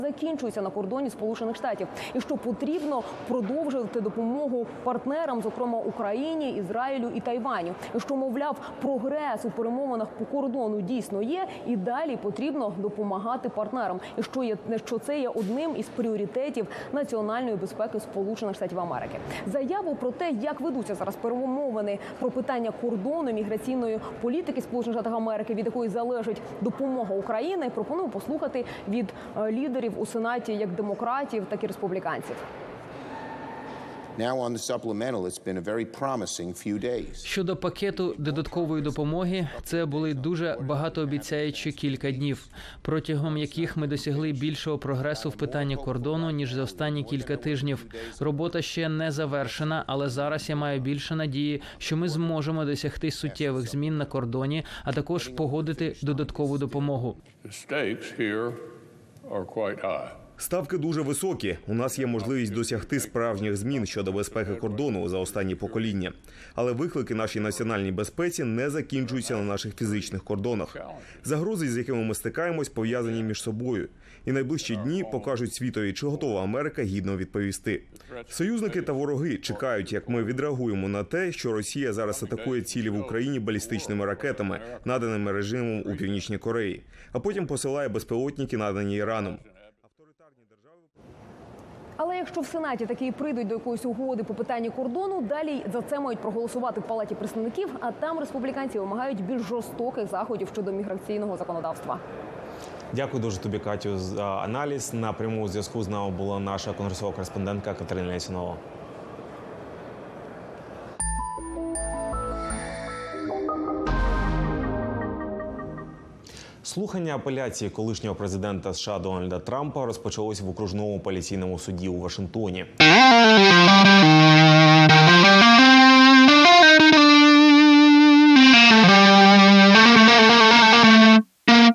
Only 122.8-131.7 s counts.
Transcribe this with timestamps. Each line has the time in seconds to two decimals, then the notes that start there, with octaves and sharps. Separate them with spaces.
122.81 D#3
122.98 C4
123.11 A#3
123.24 A3
123.37 G3
123.50 F3
123.67 G3
123.85 G3
124.02 D#3
124.89 D#3
125.07 F3
125.24 G3
125.41 A#3
125.58 C4
126.28 D4
126.45 F4
126.62 D#4
126.80 D#4
126.93 D#4
126.97 D4
128.36 C4
128.53 A#3
128.71 A3
128.84 F3
128.88 G3
129.75 A3
129.86 A#3
129.96 A3
130.08 A#3
130.18 A3
130.29 A#3
130.40 A3
130.51 A#3
130.62 A3
130.73 A#3
130.84 A3
131.48 A#3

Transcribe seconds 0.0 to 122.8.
закінчуються на кордоні Сполучених Штатів, і що потрібно продовжувати допомогу партнерам, зокрема Україні, Ізраїлю і Тайваню. Що мовляв, прогрес у перемовинах по кордону дійсно є, і далі потрібно допомагати партнерам. І що є що це є одним із пріоритетів національної безпеки Сполучених Штатів Америки. Заяву про те, як ведуться зараз перемовини про питання кордону міграційної політики Сполучених Штатів Америки, від якої залежить допомога України, пропоную послухати від е, лідерів у сенаті як демократів, так і республіканців. Щодо пакету додаткової допомоги, це були дуже багатообіцяючі кілька днів, протягом яких ми досягли більшого прогресу в питанні кордону ніж за останні кілька тижнів. Робота ще не завершена, але зараз я маю більше надії, що ми зможемо досягти суттєвих змін на кордоні, а також погодити додаткову допомогу. The stakes here are quite high. Ставки дуже високі. У нас є можливість досягти справжніх змін щодо безпеки кордону за останні покоління. Але виклики нашій національній безпеці не закінчуються на наших фізичних кордонах. Загрози, з якими ми стикаємось, пов'язані між собою. І найближчі дні покажуть світові, чи готова Америка гідно відповісти. Союзники та вороги чекають, як ми відреагуємо на те, що Росія зараз атакує цілі в Україні балістичними ракетами, наданими режимом у північній Кореї, а потім посилає безпілотники, надані Іраном. Але якщо в сенаті таки прийдуть до якоїсь угоди по питанні кордону, далі за це мають проголосувати в палаті представників. А там республіканці вимагають більш жорстоких заходів щодо міграційного законодавства. Дякую дуже тобі, Катю, за аналіз. На прямому зв'язку з нами була наша конгресова кореспондентка Катерина Лесінова. Слухання апеляції колишнього президента США Дональда Трампа розпочалось в окружному апеляційному суді у Вашингтоні.